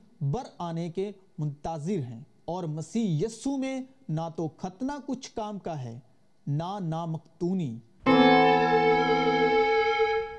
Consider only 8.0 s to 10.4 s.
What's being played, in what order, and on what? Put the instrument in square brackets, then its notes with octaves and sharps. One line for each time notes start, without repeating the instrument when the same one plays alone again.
[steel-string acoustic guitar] E3 B3 [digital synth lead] C4 [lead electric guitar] A4 [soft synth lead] G#5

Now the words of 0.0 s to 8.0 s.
بر آنے کے منتظر ہیں۔ اور مسیح یسو میں نہ تو ختنہ کچھ کام کا ہے، نہ نامقتونی،